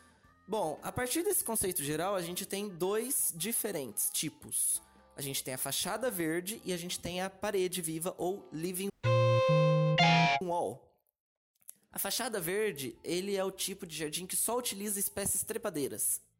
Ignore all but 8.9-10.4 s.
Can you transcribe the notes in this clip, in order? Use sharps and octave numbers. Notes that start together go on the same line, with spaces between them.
A#2 C5
D#3
E3 F5 G#5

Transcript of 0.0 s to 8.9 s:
Bom, a partir desse conceito geral, a gente tem dois diferentes tipos. A gente tem a fachada verde e a gente tem a parede viva ou living